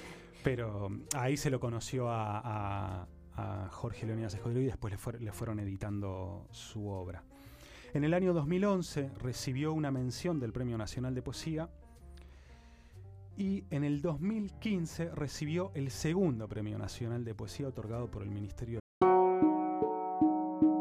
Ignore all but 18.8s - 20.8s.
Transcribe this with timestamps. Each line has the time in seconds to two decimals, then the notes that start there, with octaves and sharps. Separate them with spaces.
19.02 F#3 F#4
19.42 D#4
19.82 A4
20.21 D#4
20.62 D#4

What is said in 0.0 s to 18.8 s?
Pero ahí se lo conoció a, Jorge Leónidas Escudero y después le, fueron editando su obra. En el año 2011 recibió una mención del Premio Nacional de Poesía y en el 2015 recibió el segundo Premio Nacional de Poesía otorgado por el Ministerio